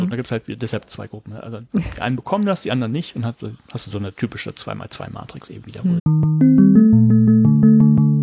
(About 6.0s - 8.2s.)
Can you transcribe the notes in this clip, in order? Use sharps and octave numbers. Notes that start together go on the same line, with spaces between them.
D#3
D#3
C4
G3
A3
A#2
A3
A3
D3
A3
D3
D3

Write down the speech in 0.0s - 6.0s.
So, da gibt's halt deshalb zwei Gruppen. Ne? Also die einen bekommen das, die anderen nicht und hast, hast du so eine typische 2x2-Matrix eben wieder, wo hm.